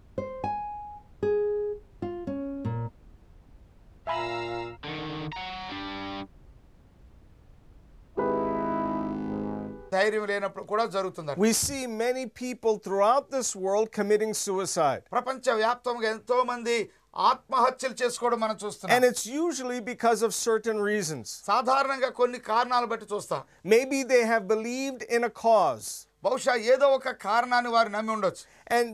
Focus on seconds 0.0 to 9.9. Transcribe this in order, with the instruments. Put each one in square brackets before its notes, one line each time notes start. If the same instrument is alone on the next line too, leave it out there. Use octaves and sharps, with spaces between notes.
[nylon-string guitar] C5
G#5
G#4
F4
C#4
A#2
[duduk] A#2 [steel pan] E5 G#5 B5 [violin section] F5 A#5 E6
[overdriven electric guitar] D3 D#3
F#5 A#5
G3 D4
[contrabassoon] G#1 [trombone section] D#4 E4 [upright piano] G4 G#4 B4
[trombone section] G#2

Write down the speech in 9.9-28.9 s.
ధైర్యం లేనప్పుడు కూడా జరుగుతుంది We see many people throughout this world committing suicide. ప్రపంచ వ్యాప్తంగా ఎంతో మంది ఆత్మహత్యలు చేసుకోవడం మనం చూస్తున్నాం And it's usually because of certain reasons. సాధారణంగా కొన్ని కారణాలు బట్టి చూస్తాం Maybe they have believed in a cause బహుశా ఏదో ఒక కారణాన్ని వారు నమ్మి ఉండొచ్చు and